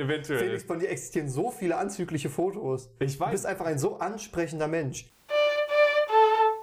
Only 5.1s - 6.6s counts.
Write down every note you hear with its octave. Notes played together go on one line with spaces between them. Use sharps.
D5
D5
A4